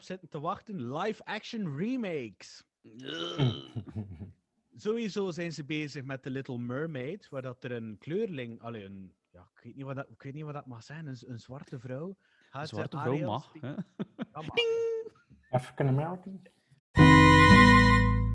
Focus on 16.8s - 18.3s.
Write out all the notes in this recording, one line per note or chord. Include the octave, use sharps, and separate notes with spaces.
F1 D#3 C4 B4 C6 A#6
A1 G3 B3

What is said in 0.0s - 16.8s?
zit te wachten: live action remakes. Sowieso zijn ze bezig met The Little Mermaid, waar dat er een kleurling, allee, een, ja, ik, weet niet wat dat, ik weet niet wat dat mag zijn, een, een zwarte vrouw. Een zwarte vrouw mag. Hè? Ja, mag. African American?